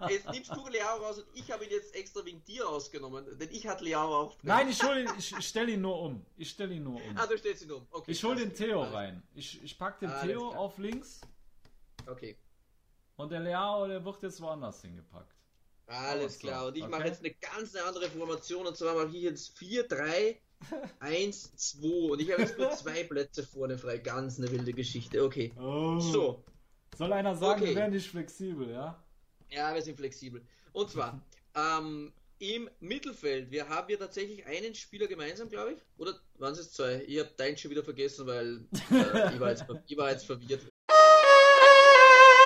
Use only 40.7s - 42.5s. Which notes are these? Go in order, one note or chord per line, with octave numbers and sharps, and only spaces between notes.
D#5
C#5
C#5
C5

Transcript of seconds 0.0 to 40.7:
Jetzt nimmst du Leao raus und ich habe ihn jetzt extra wegen dir rausgenommen. Denn ich hatte Leao auch. Nein, ich ihn, ich, stelle ihn nur um. Ich stelle ihn nur um. Ah, du stellst ihn um. Okay. Ich hol den. Theo Alles- rein. Ich, ich pack den Alles Theo auf links Okay. und der Leao, der wird jetzt woanders hingepackt. Alles so, klar. Und ich mache okay. jetzt eine ganz andere Formation und zwar mache ich jetzt 4, 3, 1, 2 und ich habe jetzt nur zwei Plätze vorne frei. Ganz eine wilde Geschichte. Okay. Oh. So. Soll einer sagen, Okay. wir wären nicht flexibel, ja? Ja, wir sind flexibel. Und zwar, ähm, im Mittelfeld, wir haben ja tatsächlich einen Spieler gemeinsam, glaube ich. Oder waren es jetzt zwei? Ich habe deinen schon wieder vergessen, weil äh, ich, war jetzt, ich war jetzt verwirrt.